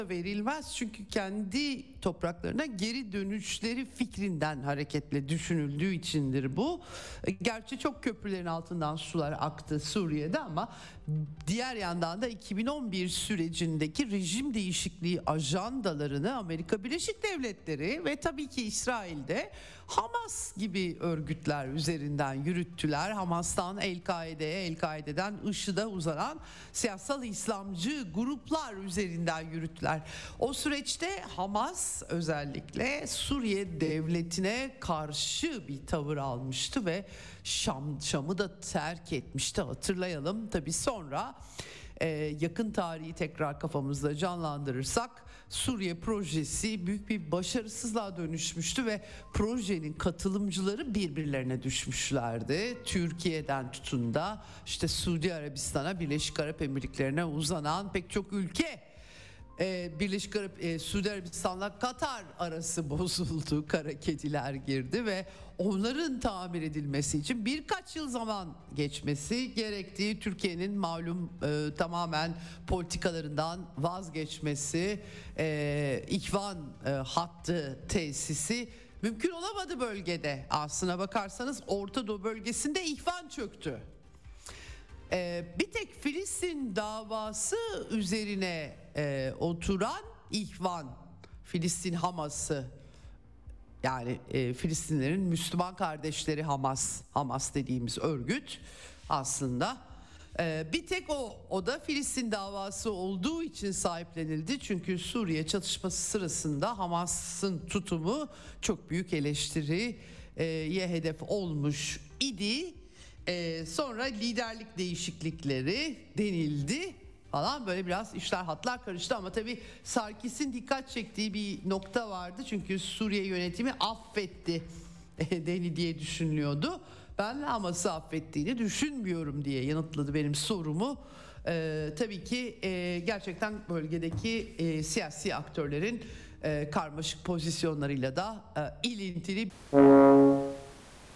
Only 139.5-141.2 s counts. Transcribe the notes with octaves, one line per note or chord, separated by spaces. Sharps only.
C#3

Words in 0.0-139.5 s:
da verilmez çünkü kendi topraklarına geri dönüşleri fikrinden hareketle düşünüldüğü içindir bu. E, gerçi çok köprülerin altından sular aktı Suriye'de ama diğer yandan da 2011 sürecindeki rejim değişikliği ajandalarını Amerika Birleşik Devletleri ve tabii ki İsrail'de Hamas gibi örgütler üzerinden yürüttüler. Hamas'tan El-Kaide'ye, El-Kaide'den IŞİD'e uzanan siyasal İslamcı gruplar üzerinden yürüttüler. O süreçte Hamas özellikle Suriye devletine karşı bir tavır almıştı ve Şam Şam'ı da terk etmişti hatırlayalım. Tabii sonra e, yakın tarihi tekrar kafamızda canlandırırsak Suriye projesi büyük bir başarısızlığa dönüşmüştü ve projenin katılımcıları birbirlerine düşmüşlerdi. Türkiye'den tutun da işte Suudi Arabistan'a, Birleşik Arap Emirlikleri'ne uzanan pek çok ülke ee, Birleşik Arap, e, Suudi Arabistan'la Katar arası bozuldu. Kara kediler girdi ve onların tamir edilmesi için birkaç yıl zaman geçmesi gerektiği Türkiye'nin malum e, tamamen politikalarından vazgeçmesi, e, İhvan e, hattı tesisi mümkün olamadı bölgede. Aslına bakarsanız Orta Doğu bölgesinde ihvan çöktü. Ee, bir tek Filistin davası üzerine e, oturan İhvan, Filistin Hamas'ı yani e, Filistinlerin Müslüman kardeşleri Hamas, Hamas dediğimiz örgüt aslında e, bir tek o, o da Filistin davası olduğu için sahiplenildi. Çünkü Suriye çatışması sırasında Hamas'ın tutumu çok büyük eleştiriye hedef olmuş idi. Ee, sonra liderlik değişiklikleri denildi falan böyle biraz işler hatlar karıştı ama tabii Sarkis'in dikkat çektiği bir nokta vardı çünkü Suriye yönetimi affetti deni diye düşünülüyordu. Ben Hamas'ı affettiğini düşünmüyorum diye yanıtladı benim sorumu. Ee, tabii ki e, gerçekten bölgedeki e, siyasi aktörlerin e, karmaşık pozisyonlarıyla da e, ilintili